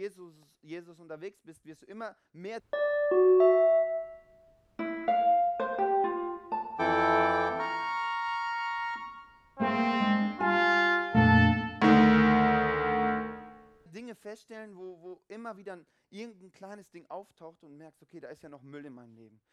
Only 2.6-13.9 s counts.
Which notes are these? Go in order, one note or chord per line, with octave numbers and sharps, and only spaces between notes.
D5
F#4
E5
E4
F5
C5
G4
F4
A5
F2 E3 E4 A4 G5 D6
A#5 C#6 F6
A3 A#3 C4 G#4
G#3 D4
G3 F4 G#5 A5
F2 A#2 A3 A#3 D4 A4 A5
D2 D#3